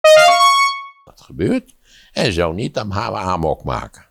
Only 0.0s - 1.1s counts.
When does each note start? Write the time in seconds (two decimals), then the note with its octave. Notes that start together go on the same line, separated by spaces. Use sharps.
0.04 D#5
0.16 F5
0.28 C#6
0.40 C#6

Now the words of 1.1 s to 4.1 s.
het gebeurt. En zo niet, dan gaan we amok maken.